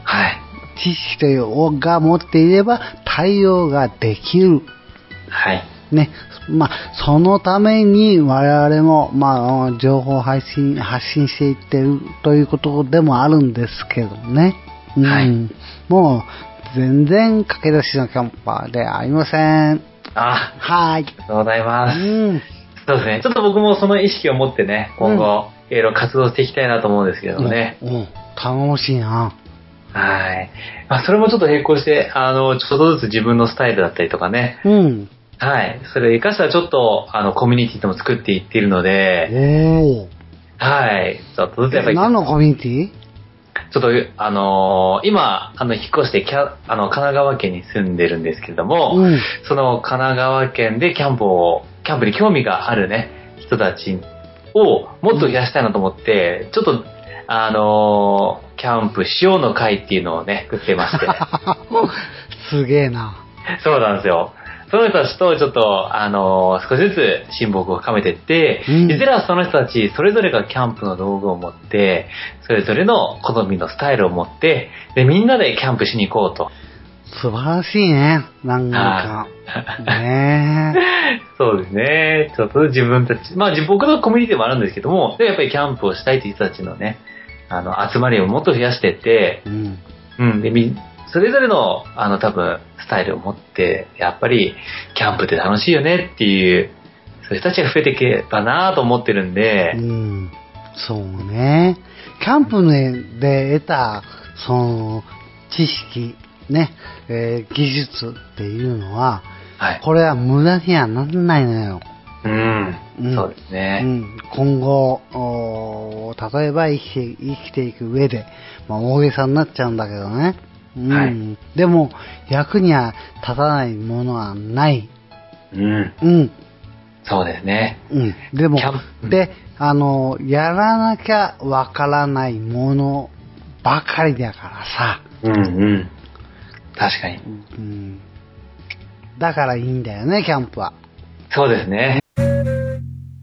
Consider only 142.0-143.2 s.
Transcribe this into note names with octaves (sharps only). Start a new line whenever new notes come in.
F2 C3 F3 A#3 C#5
C5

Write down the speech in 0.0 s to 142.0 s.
はい。知識というのが持っていれば対応ができる。はい。ね。まあ、そのために我々も、まあ、情報配信、発信していってるということでもあるんですけどね。うん。はいもう、全然駆け出しのキャンパーではありません。あはい。ありがとうございうます。ん。そうですね。ちょっと僕もその意識を持ってね、今後、いろいろ活動していきたいなと思うんですけどもね。うん。うん楽しいな。はい。まあ、それもちょっと並行して、あの、ちょっとずつ自分のスタイルだったりとかね。うん。はい。それを活かしたらちょっと、あの、コミュニティでも作っていっているので、おー。はい。ちょっとずつやっぱり、何のコミュニティ？ちょっと、あのー今、あの、引っ越してキャ、あの、神奈川県に住んでるんですけれども、うん。その神奈川県でキャンプを、キャンプに興味があるね、人たちをもっと増やしたいなと思って、ちょっと、あのーキャンプしようの会っていうのをね、作ってまして。すげえな。そうなんですよ。その人たちとちょっと、あのー少しずつ親睦を深めていって、うんいずれはその人たち、それぞれがキャンプの道具を持って、それぞれの好みのスタイルを持って、で、みんなでキャンプしに行こうと。素晴らしいね。なんか。ねえ。そうですね。ちょっと自分たち、まあ自僕のコミュニティもあるんですけども、でやっぱりキャンプをしたいという人たちのね、あの、集まりをもっと増やしていって、うん。うん、で、み、それぞれの、あの、多分、スタイルを持って、やっぱり、キャンプって楽しいよねっていう、そういう人たちが増えていけばなと思ってるんで、うん。そうね。キャンプで得た、その、知識、ね、えー技術っていうのは、はい。これは無駄にはなんないのよ。うん、うんそうですうね。ん、今後、例えば生きて生きていく上で、まあ、大げさになっちゃうんだけどね。うんはいでも、役には立たないものはない。うん、うん。そうですね。うん。でもで、あの、やらなきゃわからないものばかりだからさ。うん、うん。確かに。うん。だからいいんだよね、キャンプは。そうですうね。